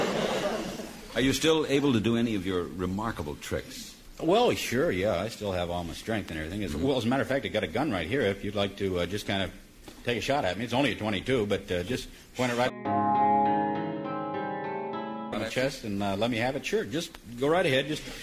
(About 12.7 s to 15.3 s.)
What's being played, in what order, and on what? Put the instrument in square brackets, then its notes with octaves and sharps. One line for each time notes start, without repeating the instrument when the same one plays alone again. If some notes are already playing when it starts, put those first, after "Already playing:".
Already playing: [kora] B2 G#3
[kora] G#2 [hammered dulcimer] C#3
[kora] G#3
D#3
E3
C4
G3
A3
E4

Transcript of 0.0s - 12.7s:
Are you still able to do any of your remarkable tricks? Well, sure, yeah. I still have all my strength and everything. As, well, as a matter of fact, I got a gun right here. If you'd like to uh, just kind of take a shot at me, it's only a 22, but uh, just point it right